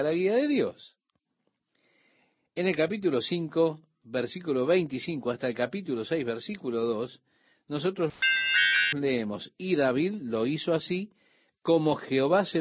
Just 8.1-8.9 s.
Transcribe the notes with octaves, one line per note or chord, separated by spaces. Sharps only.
G6 C7 E7 F7
B6
F#6 G#6 A#6 C7 C#7 G7
F#6 G#6 D7